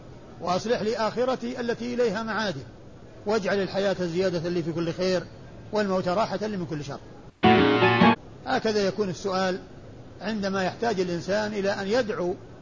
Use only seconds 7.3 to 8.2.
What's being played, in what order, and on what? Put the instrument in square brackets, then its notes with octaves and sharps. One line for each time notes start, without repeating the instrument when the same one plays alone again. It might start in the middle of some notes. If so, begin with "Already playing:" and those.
[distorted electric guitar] A#2 [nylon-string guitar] A3 E4 F#5 [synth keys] F#4
[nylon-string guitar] C#4 D#4 G#4
[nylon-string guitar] F#4 C#5 G#5 [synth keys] A5 D#7
[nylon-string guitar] G3 E4 [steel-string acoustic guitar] A3 A#3 A5 [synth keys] G#5 C#6